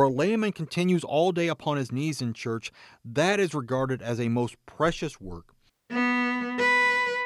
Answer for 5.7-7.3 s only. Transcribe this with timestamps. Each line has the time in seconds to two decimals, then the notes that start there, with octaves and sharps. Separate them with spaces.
5.92 B3
6.59 B4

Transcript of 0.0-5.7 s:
a layman continues all day upon his knees in church, that is regarded as a most precious work,